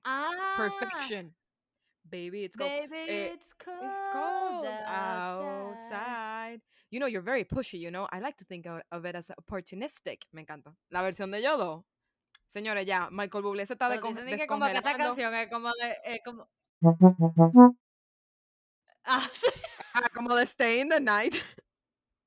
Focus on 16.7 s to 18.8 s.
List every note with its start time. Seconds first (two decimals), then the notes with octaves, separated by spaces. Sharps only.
16.82 E3
17.00 F#3
17.18 E3
17.36 E3
17.54 B3